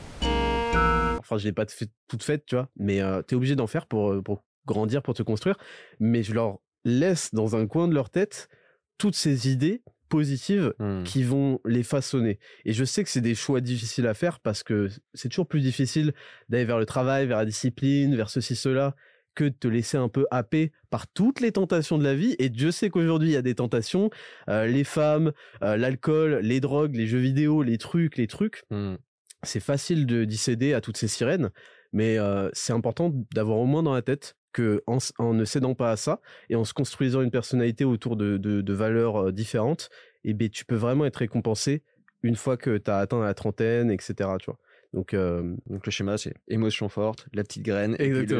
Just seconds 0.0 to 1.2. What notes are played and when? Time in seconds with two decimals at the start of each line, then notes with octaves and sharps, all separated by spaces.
0.22 B1 C#3 G#3 A#3 D#4 F#7
0.73 A#1 E2 E6 F#6 D7